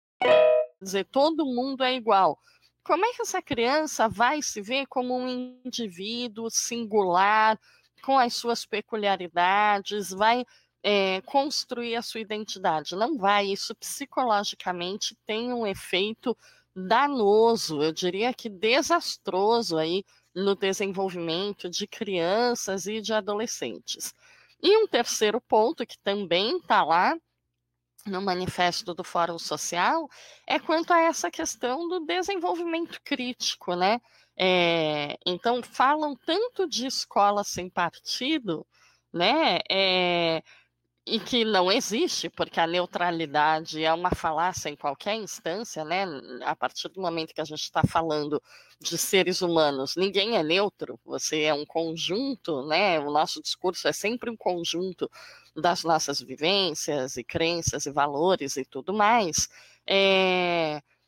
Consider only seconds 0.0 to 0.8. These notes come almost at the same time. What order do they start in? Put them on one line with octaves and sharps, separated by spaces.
F#5 B4 D#5 E5